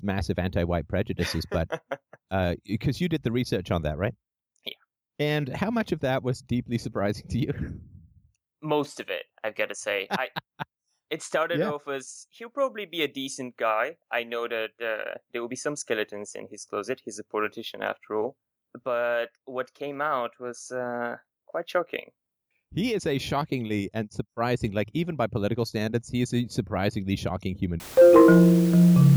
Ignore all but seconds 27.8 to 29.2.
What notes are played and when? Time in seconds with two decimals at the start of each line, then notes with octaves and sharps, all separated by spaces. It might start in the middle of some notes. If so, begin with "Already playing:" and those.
27.97 F4 C5
28.13 E4 A#4 C6
28.28 F3
28.73 F3
28.96 C#3